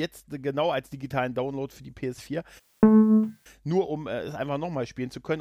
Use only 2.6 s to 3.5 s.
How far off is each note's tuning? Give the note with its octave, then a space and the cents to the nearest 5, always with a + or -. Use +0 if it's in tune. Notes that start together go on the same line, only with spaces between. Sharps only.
A3 -25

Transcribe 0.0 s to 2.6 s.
Jetzt genau als digitalen Download für die PS4.